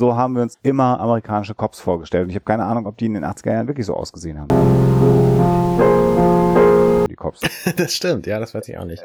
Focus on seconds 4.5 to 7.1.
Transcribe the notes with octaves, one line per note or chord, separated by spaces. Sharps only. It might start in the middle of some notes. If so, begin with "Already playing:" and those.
Already playing: C2 C3 F3 G#3
C2
C3 F3 G#3
F3
A#3 G#4 C5
F3
A#3 G#4 C5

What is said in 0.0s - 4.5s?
so haben wir uns immer amerikanische Cops vorgestellt. Und ich habe keine Ahnung, ob die in den 80er Jahren wirklich so ausgesehen haben,